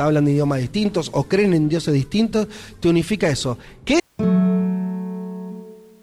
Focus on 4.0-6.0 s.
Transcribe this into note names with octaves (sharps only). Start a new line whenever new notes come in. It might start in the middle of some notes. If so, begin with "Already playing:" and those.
F#3 A3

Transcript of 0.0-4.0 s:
hablan de idiomas distintos o creen en dioses distintos, te unifica eso. Que